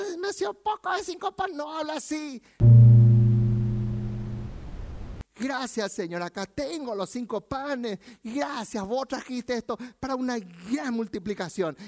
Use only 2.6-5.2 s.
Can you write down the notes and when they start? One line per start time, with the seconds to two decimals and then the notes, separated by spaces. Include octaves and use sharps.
2.61 A#2 G#3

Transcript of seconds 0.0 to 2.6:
me sido poco de cinco pan, no habla así.